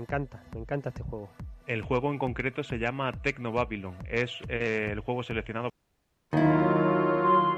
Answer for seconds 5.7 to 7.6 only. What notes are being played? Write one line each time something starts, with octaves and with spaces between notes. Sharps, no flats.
D#2 D#3 F#3 E4 F4
C6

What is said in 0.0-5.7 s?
encanta, me encanta este juego. El juego en concreto se llama Tecno Babylon. Es eh, el juego seleccionado